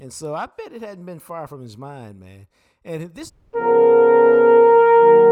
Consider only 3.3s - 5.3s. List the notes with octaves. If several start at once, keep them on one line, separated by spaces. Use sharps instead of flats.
C#3 F3 B3 A#4
G#2 D#3 F#3 A#3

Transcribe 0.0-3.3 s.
And so I bet it hadn't been far from his mind, man. And this